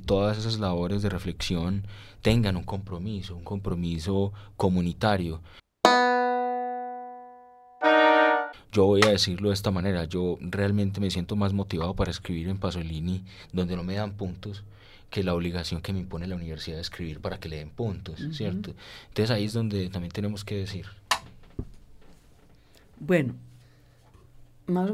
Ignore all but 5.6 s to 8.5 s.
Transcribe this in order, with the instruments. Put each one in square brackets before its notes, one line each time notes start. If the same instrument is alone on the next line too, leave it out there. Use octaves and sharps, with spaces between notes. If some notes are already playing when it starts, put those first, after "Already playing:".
[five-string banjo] B3
[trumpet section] D4 A#4 F#5 [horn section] D#4